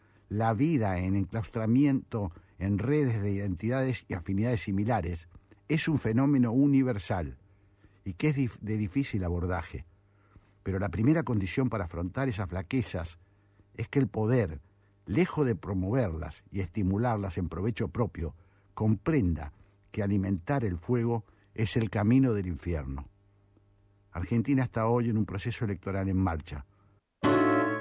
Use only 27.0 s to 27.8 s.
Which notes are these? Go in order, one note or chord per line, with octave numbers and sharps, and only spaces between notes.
A2 D4 D#4 F4 F#4 C#5 E5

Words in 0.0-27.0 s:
la vida en enclaustramiento en redes de identidades y afinidades similares es un fenómeno universal y que es de difícil abordaje. Pero la primera condición para afrontar esas flaquezas es que el poder, lejos de promoverlas y estimularlas en provecho propio, comprenda que alimentar el fuego es el camino del infierno. Argentina está hoy en un proceso electoral en marcha.